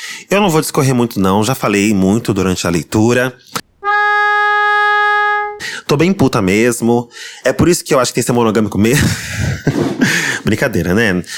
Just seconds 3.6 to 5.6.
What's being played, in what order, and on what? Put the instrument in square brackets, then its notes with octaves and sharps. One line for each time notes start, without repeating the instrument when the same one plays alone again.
[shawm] G#4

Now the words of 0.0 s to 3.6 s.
Eu não vou discorrer muito, não. Já falei muito durante a leitura.